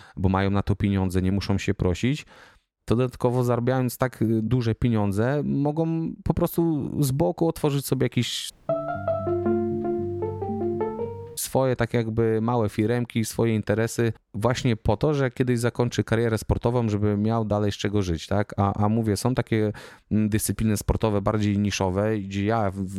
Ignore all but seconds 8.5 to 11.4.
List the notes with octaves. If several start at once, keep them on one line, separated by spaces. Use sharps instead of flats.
D3 E5
F5
G2
E5
G2
F4
A3 F4
D3
F4
G2
G2 A4
G4
A3
F4
D3
A4
G2 A#4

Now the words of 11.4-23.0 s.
swoje, tak jakby małe firemki, swoje interesy, właśnie po to, że kiedyś zakończy karierę sportową, żeby miał dalej z czego żyć, tak? A, a mówię, są takie mm, dyscypliny sportowe bardziej niszowe, gdzie ja w,